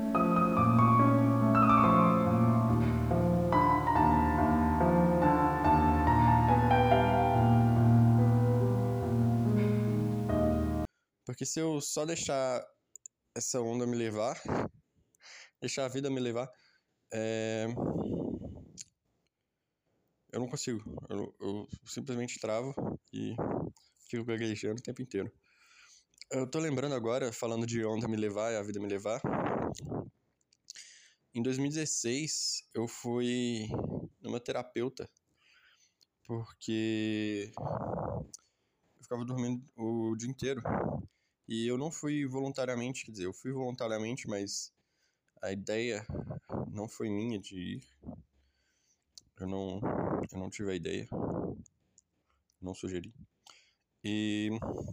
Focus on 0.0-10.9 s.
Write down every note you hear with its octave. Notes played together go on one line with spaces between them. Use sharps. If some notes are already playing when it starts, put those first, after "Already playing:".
Already playing: A3 C#4
F3 D#6
D#6
A#2 D6
C#6
C#4
A3
E6
D#6
D6
C#6
F3 C6
A#2
D#2
F3
D3 B5
A#5
D#2 A5
D#2
F3
D3 A5
D#2 A5
A#2 A#5
A5
B3 G#5
G5
G3 F5
A#2
A#2
B3
G3
A#2
G#3
D#3
D#2 D#5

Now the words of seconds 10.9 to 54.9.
Porque se eu só deixar essa onda me levar, deixar a vida me levar, é... eu não consigo. Eu, eu, simplesmente travo e fico gaguejando o tempo inteiro. Eu tô lembrando agora, falando de onda me levar e a vida me levar. Em 2016, eu fui numa terapeuta porque eu ficava dormindo o dia inteiro. E eu não fui voluntariamente, quer dizer, eu fui voluntariamente, mas a ideia não foi minha de ir. Eu não, eu não tive a ideia. Não sugeri. E